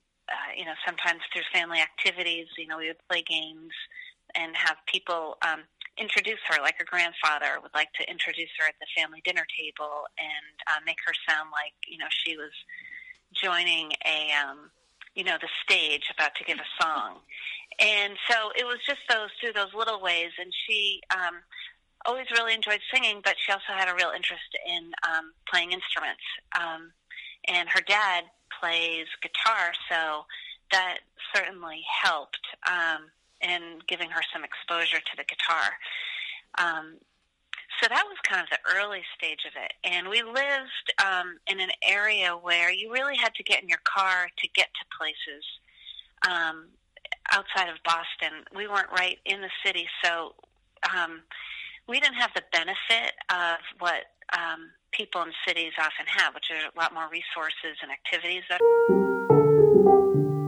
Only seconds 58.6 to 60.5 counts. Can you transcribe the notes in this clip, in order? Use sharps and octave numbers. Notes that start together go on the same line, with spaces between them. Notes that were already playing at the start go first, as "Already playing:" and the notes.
Already playing: A#4
G3 C4
D3 A4
G#4
G3 C4
G4
D3